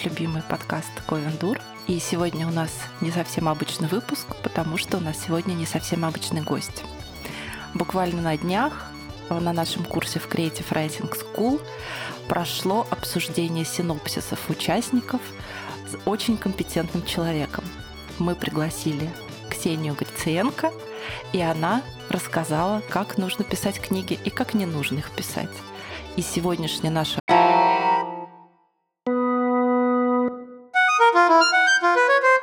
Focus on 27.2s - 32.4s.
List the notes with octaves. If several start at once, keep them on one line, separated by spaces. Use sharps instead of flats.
F3 E4 G4 A#4 F#5 A#5 B5
B3
F#5
D#6
A#4
F4
E4
F6
F#5
G6
F4
B4
C#5
C5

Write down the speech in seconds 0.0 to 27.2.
любимый подкаст Ковендур. И сегодня у нас не совсем обычный выпуск, потому что у нас сегодня не совсем обычный гость. Буквально на днях на нашем курсе в Creative Writing School прошло обсуждение синопсисов участников с очень компетентным человеком. Мы пригласили Ксению Грициенко, и она рассказала, как нужно писать книги и как не нужно их писать. И сегодняшнее наше